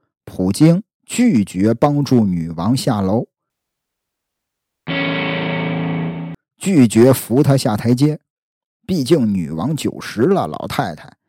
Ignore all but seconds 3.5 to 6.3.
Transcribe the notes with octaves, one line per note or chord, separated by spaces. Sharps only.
E2 C#4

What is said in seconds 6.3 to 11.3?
拒绝扶她下台阶。毕竟女王九十了，老太太